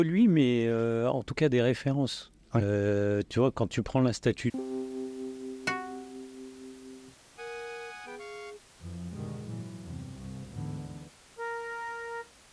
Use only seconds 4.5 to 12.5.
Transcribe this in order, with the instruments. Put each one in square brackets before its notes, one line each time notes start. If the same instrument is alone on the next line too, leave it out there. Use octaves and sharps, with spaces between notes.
[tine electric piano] C4 G4
[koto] F#4
[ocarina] A#4 [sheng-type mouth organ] F#5 G#5 D#6
[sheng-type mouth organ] B3 G5 [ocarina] G#4
[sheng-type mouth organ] F5 C#6
[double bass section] F2 E3 F3
G#2 B2 D3 D#3 G3 G#3
A#2 E3 F#3
E2 G2 C3
C2
D2 G#2 D3 E3 B3
[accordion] A#4